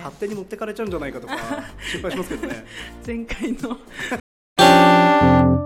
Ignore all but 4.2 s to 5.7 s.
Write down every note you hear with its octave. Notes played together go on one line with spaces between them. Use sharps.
F3 C#4 D4 G4
F2 C3 C4